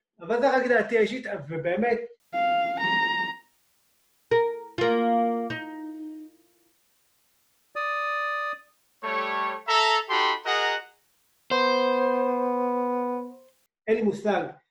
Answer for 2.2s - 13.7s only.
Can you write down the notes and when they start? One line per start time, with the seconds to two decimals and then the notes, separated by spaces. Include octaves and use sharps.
2.34 F5
2.81 A#5
4.31 A#4
4.78 A#3 F4
5.50 D#4
7.76 D5 D#6
9.03 G3 A3 C#5
9.68 A4 E5 A#5
10.09 D#4 F#4 G4 A4 B5 C6
10.46 F#4 G#4 A#4 D#5 F#5 A#5
11.51 B3 C5